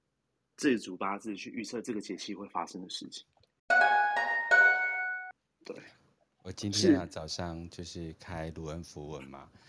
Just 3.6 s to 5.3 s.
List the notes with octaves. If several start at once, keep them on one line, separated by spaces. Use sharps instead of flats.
F#5
G#5
A#5
F#5